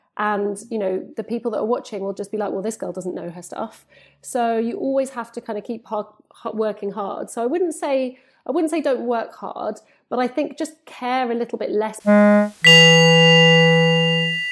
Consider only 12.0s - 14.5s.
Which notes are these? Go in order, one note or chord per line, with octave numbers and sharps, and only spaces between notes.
G#3
E3 B6 F7